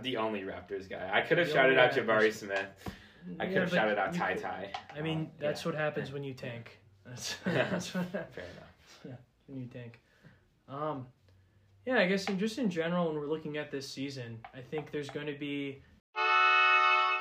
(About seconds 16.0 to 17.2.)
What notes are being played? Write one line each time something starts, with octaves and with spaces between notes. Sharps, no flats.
F#4 A4 D#5